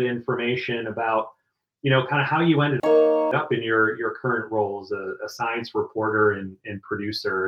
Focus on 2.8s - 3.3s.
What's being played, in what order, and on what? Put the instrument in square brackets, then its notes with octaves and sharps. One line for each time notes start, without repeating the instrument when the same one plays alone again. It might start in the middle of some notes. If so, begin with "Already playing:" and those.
[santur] A#3 D#4 C#5 C#6